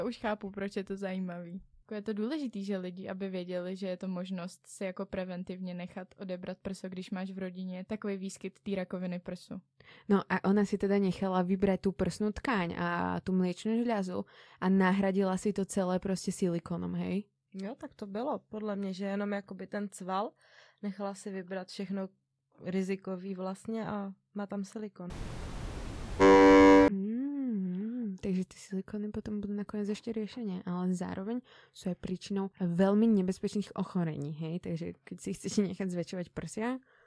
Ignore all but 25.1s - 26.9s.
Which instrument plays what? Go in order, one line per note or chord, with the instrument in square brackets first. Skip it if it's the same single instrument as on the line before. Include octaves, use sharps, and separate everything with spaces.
[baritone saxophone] G2